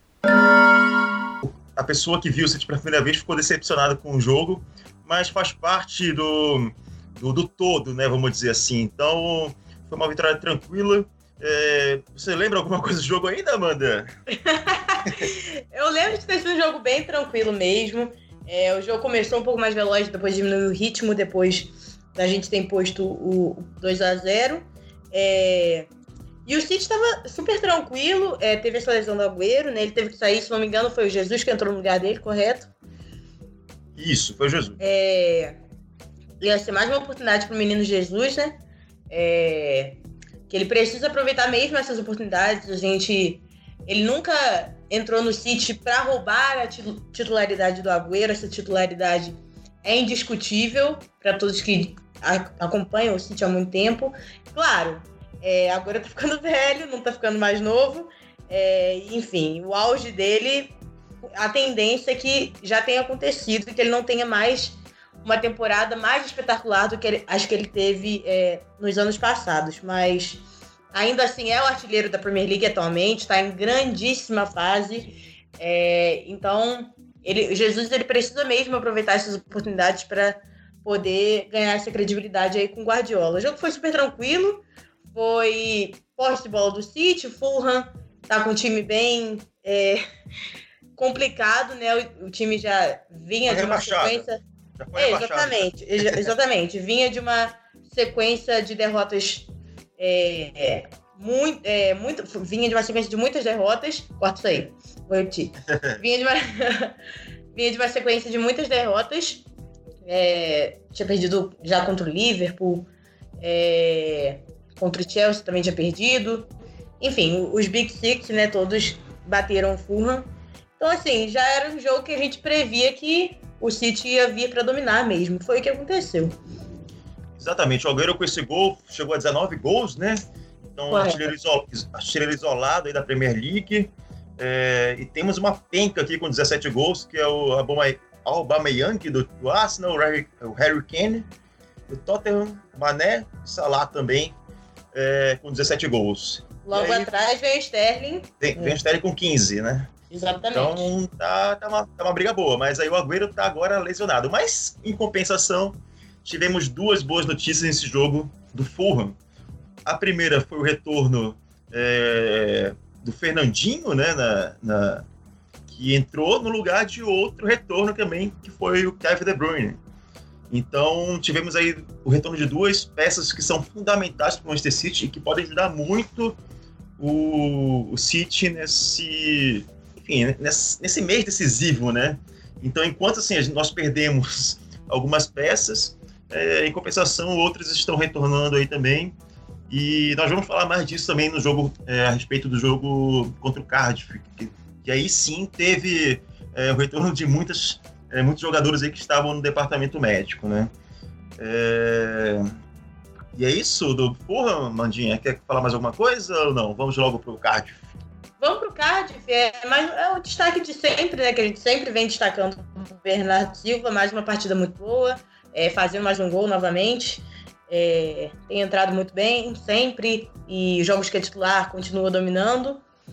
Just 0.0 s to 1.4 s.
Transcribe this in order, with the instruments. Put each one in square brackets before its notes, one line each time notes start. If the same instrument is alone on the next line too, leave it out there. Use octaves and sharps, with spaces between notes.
[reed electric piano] G#3 B3 [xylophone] D5 A6 [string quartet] A#5 B5 C#6 [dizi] F6